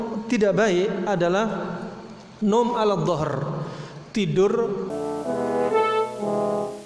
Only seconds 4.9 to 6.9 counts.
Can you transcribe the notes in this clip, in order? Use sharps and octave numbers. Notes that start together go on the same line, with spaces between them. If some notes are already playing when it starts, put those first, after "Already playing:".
Already playing: F2 D3 A3
E2 C3 E3 G#3 B3
B2 A3 A4
D2 C3 E3 G#3